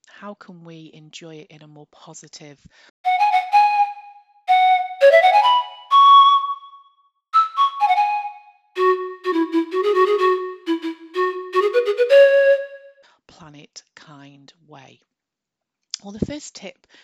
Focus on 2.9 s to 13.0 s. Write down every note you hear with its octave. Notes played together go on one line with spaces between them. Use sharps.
F#5
G#5
F#5
G#5
F#5
C#5
E5
F#5
G#5
B5
C#6
E6
C#6
G#5
F#5
G#5
F#4
F#4
E4
E4
F#4
G#4
F#4
G#4
F#4
E4
E4
F#4
F#4
G#4
B4
G#4
B4
C#5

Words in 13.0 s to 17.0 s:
planet kind way? Well, the first tip